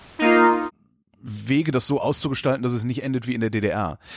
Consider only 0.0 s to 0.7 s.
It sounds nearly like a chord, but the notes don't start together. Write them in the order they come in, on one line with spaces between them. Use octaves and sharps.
D#4 A#3 F4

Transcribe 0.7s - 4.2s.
Wege, das so auszugestalten, dass es nicht endet wie in der DDR.